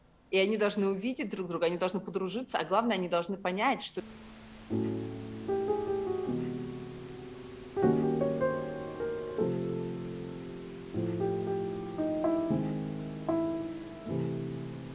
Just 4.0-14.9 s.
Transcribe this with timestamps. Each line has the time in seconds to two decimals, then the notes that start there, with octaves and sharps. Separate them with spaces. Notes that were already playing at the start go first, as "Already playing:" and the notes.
Already playing: A3
4.70 A2 F#3 A3 C#4
5.48 G4
5.68 G#4
5.87 G4
6.07 F#4
6.27 C3 E3 G#3 B3
7.76 G4
7.82 D#3 G3 A#3 C#4 F#4
8.02 G4
8.21 C#5
8.41 C5
9.00 A#4
9.38 C3 F3 A3 A4
10.94 A2 F3 A3
11.20 G4
11.47 G4
11.98 D#4
12.24 E4
12.50 D#3 G#3 C4
13.29 E4
14.06 C3 E3 A3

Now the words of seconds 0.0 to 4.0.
и они должны увидеть друг друга, они должны подружиться, а главное, они должны понять, что